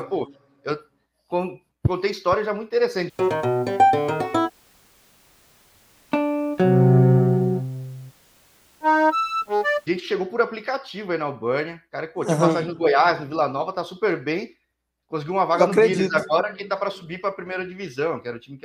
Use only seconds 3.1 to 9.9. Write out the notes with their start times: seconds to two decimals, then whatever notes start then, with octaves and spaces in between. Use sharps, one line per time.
3.19 F#3
3.31 D#3
3.43 B2
3.67 G3
3.80 G5
3.93 D3
4.08 D#3
4.20 F#4
4.34 E4
6.13 D4
6.60 C3 F#3
8.84 D#4
9.12 E6
9.49 G#3
9.64 D5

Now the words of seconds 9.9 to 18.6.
Gente que chegou por aplicativo aí na Albânia. Cara, que, pô, tinha Aham. passagem no Goiás, no Vila Nova, tá super bem. Conseguiu uma vaga Eu no. Village agora que dá para subir para a primeira divisão, que era o time que